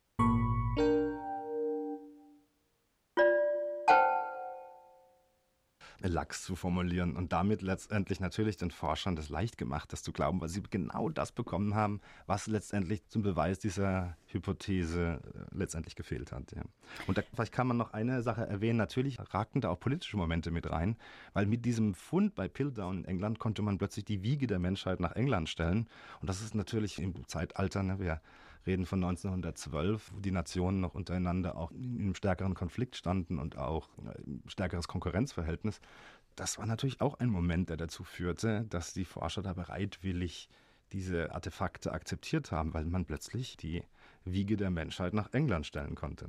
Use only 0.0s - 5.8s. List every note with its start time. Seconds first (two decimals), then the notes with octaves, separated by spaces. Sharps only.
0.19 G#1 A#2 B5 C#6
0.77 D4 A#4 G5
3.17 F4 D5
3.88 B4 C5 F#5 G5 A5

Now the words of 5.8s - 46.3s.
lax zu formulieren und damit letztendlich natürlich den Forschern das leicht gemacht, das zu glauben, weil sie genau das bekommen haben, was letztendlich zum Beweis dieser Hypothese äh, letztendlich gefehlt hat. Ja. Und da, vielleicht kann man noch eine Sache erwähnen, natürlich ragten da auch politische Momente mit rein, weil mit diesem Fund bei Piltdown in England konnte man plötzlich die Wiege der Menschheit nach England stellen und das ist natürlich im Zeitalter, ne, wir reden von 1912, wo die Nationen noch untereinander auch in einem stärkeren Konflikt standen und auch ein stärkeres Konkurrenzverhältnis. Das war natürlich auch ein Moment, der dazu führte, dass die Forscher da bereitwillig diese Artefakte akzeptiert haben, weil man plötzlich die Wiege der Menschheit nach England stellen konnte.